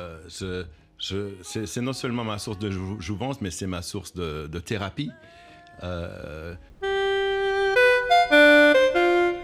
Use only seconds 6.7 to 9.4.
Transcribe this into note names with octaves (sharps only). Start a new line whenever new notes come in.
G4
B4
F5
D4
C5
F4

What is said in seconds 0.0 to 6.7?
Je, c'est non seulement ma source de jouvence, mais c'est ma source de, thérapie. Euh,